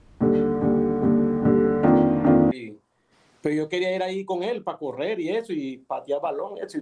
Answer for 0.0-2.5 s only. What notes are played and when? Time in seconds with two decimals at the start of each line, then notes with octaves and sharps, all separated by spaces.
0.21 D#2 D3 G3
0.61 D#2 D3 G3
1.02 D#2 D3 G3
1.42 D#2 D3 G3
1.83 F2 D#3 A#3 D4 F4
2.25 F2 D#3 A#3 D4 F4